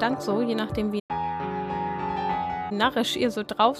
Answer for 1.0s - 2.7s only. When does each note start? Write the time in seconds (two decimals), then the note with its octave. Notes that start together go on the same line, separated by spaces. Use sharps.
1.10 E2 G#5 A#5
1.40 C#3 F#3
1.69 E2 G#5 A#5
1.99 C#3 F#3 A5
2.09 G#5
2.17 G5 A5
2.29 F2 F#5 G#5
2.50 F#5